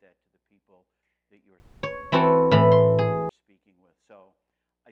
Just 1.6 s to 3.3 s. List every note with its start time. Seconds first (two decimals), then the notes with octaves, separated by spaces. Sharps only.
1.83 C#5
2.12 E3 C4 E4 F#4 A4
2.51 A2 E3 B5
2.72 C6
2.99 G#4